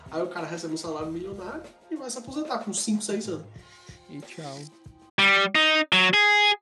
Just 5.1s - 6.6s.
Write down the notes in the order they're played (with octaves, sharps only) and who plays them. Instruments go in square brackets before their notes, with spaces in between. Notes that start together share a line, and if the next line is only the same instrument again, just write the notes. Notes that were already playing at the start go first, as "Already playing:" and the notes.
[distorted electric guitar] G3
D#4
F#3
G#4